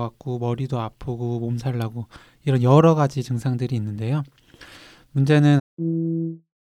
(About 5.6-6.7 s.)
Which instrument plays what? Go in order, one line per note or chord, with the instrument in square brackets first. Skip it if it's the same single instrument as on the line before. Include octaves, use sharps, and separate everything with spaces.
[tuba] E3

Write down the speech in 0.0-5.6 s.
같고 머리도 아프고 몸살 나고 이런 여러 가지 증상들이 있는데요. 문제는